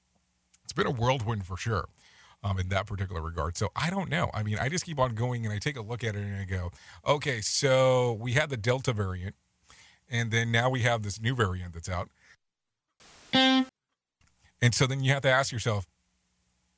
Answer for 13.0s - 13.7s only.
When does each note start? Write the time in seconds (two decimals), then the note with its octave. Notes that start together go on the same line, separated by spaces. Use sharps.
13.35 C4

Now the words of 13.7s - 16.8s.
And so then you have to ask yourself